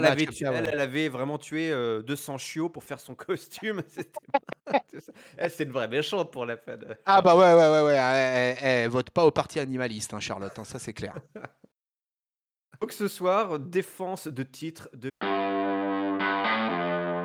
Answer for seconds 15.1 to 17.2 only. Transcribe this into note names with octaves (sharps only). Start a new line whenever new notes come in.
G2
G2
A2
F2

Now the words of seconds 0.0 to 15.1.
elle, avait vraiment tué 200 chiots pour faire son costume. C'est une vraie méchante pour la fin. Ah bah ouais, ouais, ouais, ouais. Elle, vote pas au parti animaliste, hein, Charlotte. Hein, ça, c'est clair. Donc ce soir, défense de titre de